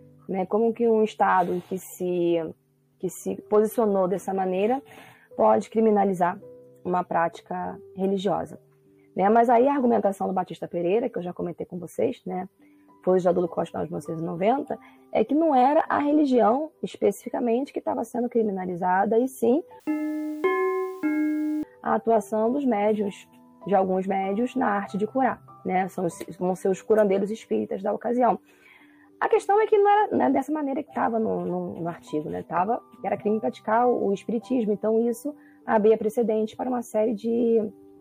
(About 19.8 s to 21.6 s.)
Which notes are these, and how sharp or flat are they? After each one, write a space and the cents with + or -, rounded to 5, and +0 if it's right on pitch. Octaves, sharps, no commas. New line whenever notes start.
D#4 -35
F#4 +25
D#4 -40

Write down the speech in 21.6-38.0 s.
a atuação dos médios, de alguns médios, na arte de curar. Né? São vão ser os curandeiros espíritas da ocasião. A questão é que não era né, dessa maneira que estava no, no, no, artigo, né? Tava, era crime praticar o, o espiritismo, então isso abria precedente para uma série de,